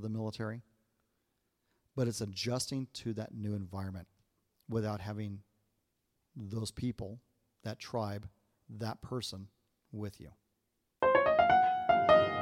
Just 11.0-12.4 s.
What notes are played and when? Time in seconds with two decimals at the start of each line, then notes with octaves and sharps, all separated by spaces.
11.02 C5
11.15 C#5
11.26 D#5
11.39 F5
11.50 F#5
11.89 F5
12.09 D#5